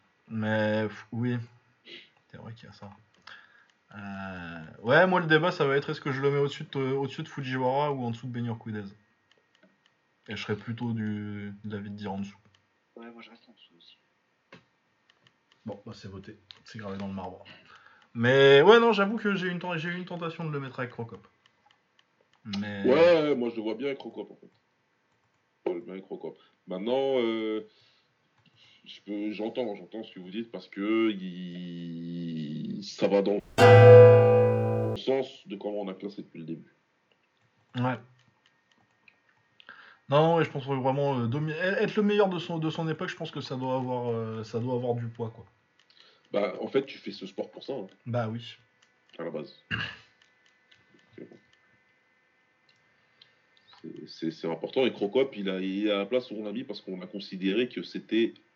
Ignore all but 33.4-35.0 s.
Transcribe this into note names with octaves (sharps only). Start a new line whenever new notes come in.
A2 G4 B4 E5 F5 G#5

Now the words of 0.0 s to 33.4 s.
Mais oui, c'est vrai qu'il y a ça. Euh, ouais, moi le débat ça va être est-ce que je le mets au-dessus de, au-dessus de Fujiwara ou en dessous de Kudez Et je serais plutôt du, de l'avis de dire en dessous. Ouais, moi je reste en dessous aussi. Bon, bah c'est voté, c'est gravé dans le marbre. Mais ouais, non, j'avoue que j'ai eu une, j'ai tentation de le mettre avec Crocop. Mais Ouais, ouais, moi je le vois bien avec Crocop en fait. Je le vois bien avec Crocop. Maintenant, euh, je peux- j'entends, j'entends ce que vous dites parce que il- ça va dans le